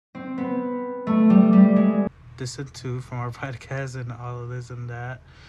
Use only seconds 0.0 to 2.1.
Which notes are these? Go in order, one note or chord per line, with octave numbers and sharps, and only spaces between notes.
C4
B3
A3
G3
G3
G#3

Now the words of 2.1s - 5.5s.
distant too from our podcast and all of this and that,